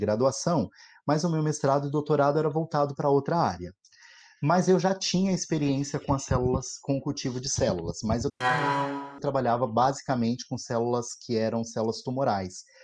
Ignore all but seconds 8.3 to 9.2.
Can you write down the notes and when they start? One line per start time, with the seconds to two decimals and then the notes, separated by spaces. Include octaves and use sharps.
8.40 B2
8.49 D#3
8.58 C#3